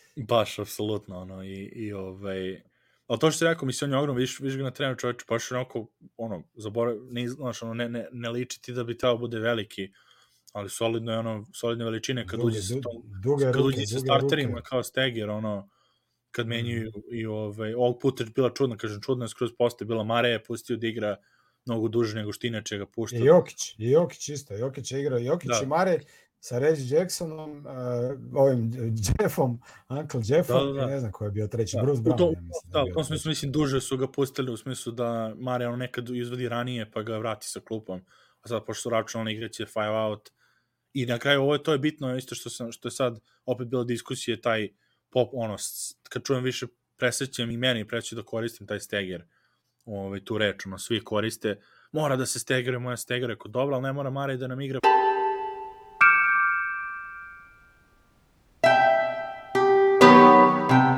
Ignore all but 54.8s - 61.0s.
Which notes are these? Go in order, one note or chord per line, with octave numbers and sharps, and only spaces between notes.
G4 G#4 A5 B5
D6 F6 G6 C#7 D7 E7
E5 G5
G4
D#3 F#3 B3 G4 B4 C#5
C3 G5